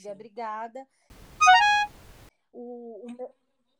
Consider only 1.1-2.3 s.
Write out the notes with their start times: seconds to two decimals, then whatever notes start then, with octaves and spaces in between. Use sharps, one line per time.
1.41 D#6
1.48 F#5
1.54 A#5
1.60 G#5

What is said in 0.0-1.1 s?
sim. Obrigada.